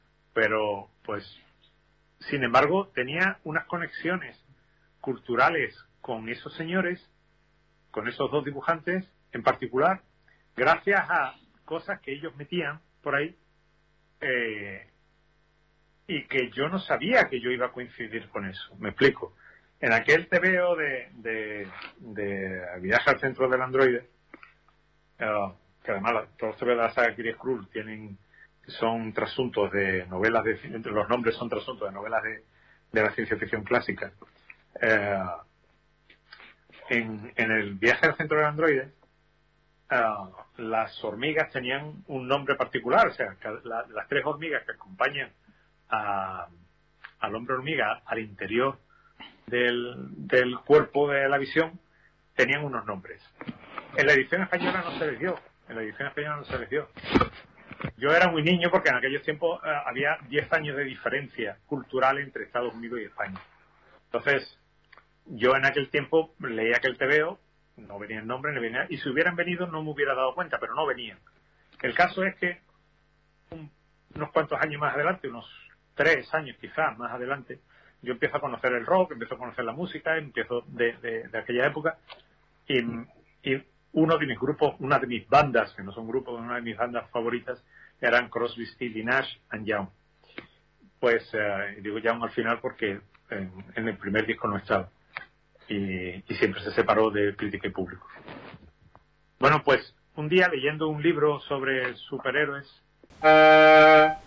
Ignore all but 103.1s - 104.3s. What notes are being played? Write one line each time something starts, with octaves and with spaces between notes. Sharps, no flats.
D#3 G5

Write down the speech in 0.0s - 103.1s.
Pero, pues, sin embargo, tenía unas conexiones culturales con esos señores, con esos dos dibujantes en particular, gracias a cosas que ellos metían por ahí, eh, y que yo no sabía que yo iba a coincidir con eso. Me explico. En aquel TVO de, de, de Viaje al centro del androide, eh, que además todos los TVO de la saga Kiris Krull tienen, son trasuntos de novelas de, entre los nombres son trasuntos de novelas de, de la ciencia ficción clásica. Eh, en, en el viaje al centro del androide, ah, las hormigas tenían un nombre particular, o sea, la- las tres hormigas que acompañan a- al hombre hormiga al interior del, del cuerpo de la visión tenían unos nombres. En la edición española no se les dio, en la edición española no se les dio. Yo era muy niño porque en aquellos tiempos eh, había 10 años de diferencia cultural entre Estados Unidos y España. Entonces, yo en aquel tiempo leía aquel TVO, no venía el nombre, y si hubieran venido no me hubiera dado cuenta, pero no venían. El caso es que un- unos cuantos años más adelante, unos tres años quizás más adelante, yo empiezo a conocer el rock, empiezo a conocer la música, empiezo de, de- de aquella época, y, y uno de mis grupos, una de mis bandas, que no son grupos, una de mis bandas favoritas, eran Crosby, y Nash and Young. Pues eh, digo Young al final porque en, en el primer disco no estaba y, y siempre se separó de crítica y público. Bueno, pues un día leyendo un libro sobre superhéroes